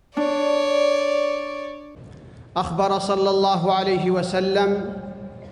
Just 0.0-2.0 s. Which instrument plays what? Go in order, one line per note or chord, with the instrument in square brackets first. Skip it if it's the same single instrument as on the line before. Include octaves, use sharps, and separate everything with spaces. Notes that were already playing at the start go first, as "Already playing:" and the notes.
[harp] D4 [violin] C#5 D5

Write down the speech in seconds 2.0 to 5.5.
أخبر صلى الله عليه وسلم